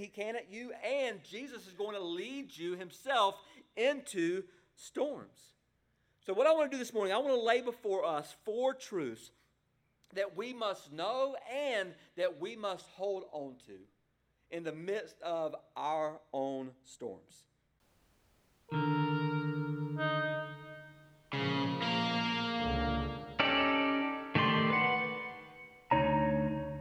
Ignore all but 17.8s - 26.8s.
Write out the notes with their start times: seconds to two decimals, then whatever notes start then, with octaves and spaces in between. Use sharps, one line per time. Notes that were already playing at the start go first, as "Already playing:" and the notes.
18.72 D3 D#3 A#4
19.98 D#4
21.33 A#2 C#3 F3 G#3
21.82 A#3 A#4
22.58 C#2 D3
23.40 C#4 D#4 G4 A4 D5
24.35 D#3 A3 G4 D5 C6
24.70 B4 F#5
25.91 D2 D#4 C#5 A#5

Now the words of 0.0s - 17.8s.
he can at you, and Jesus is going to lead you himself into storms. So, what I want to do this morning, I want to lay before us four truths that we must know and that we must hold on to in the midst of our own storms.